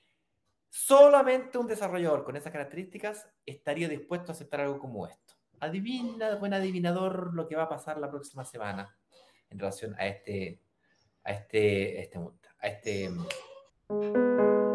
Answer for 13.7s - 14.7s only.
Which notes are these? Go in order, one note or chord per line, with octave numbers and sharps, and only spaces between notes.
G#3
B3
G#3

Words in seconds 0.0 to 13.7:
Solamente un desarrollador con esas características estaría dispuesto a aceptar algo como esto. Adivina, buen adivinador, lo que va a pasar la próxima semana en relación a este a este, este, a este